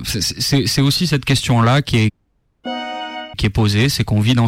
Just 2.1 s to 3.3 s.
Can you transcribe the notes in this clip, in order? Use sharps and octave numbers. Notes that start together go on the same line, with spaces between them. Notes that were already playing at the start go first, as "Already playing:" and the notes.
B3 D#4 C5 F#5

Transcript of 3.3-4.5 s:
qui est posée, c'est qu'on vit dans